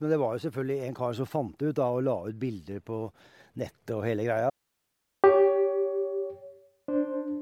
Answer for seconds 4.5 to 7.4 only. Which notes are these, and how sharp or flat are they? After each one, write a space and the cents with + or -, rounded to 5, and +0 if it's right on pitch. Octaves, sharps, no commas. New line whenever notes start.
G4 +0 C#5 +20
D4 +0 C5 +0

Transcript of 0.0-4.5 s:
Men det var jo selvfølgelig en kar som fant det ut da, og la ut bilder på nettet og hele greia.